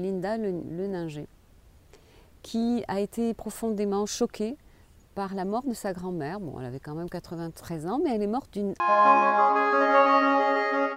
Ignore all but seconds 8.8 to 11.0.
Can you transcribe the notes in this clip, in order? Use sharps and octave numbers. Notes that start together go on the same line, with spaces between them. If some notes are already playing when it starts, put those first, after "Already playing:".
Already playing: F4 G#5
G#3
C#4
C#4
G#4
G#4 G#5
C#4
D#5
C#4
C#5
C#4 D#5
C#4
G#4
G#4
C#4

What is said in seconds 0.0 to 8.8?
Linda Leninger, qui a été profondément choquée par la mort de sa grand-mère. Bon, elle avait quand même 93 ans, mais elle est morte d'une